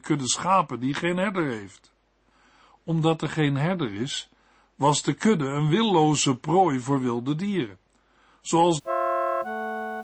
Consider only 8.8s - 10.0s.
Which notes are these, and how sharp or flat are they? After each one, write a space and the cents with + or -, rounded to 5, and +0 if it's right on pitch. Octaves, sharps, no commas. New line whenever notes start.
F4 +0 C#5 -40 E5 +0
A3 +0 F#5 +0